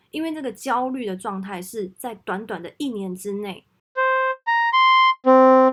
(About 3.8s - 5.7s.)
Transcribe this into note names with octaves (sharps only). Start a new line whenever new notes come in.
C5
A#5
C6
C4